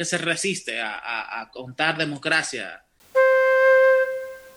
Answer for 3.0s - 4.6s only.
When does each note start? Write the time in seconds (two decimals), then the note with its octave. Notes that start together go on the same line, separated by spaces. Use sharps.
3.15 C5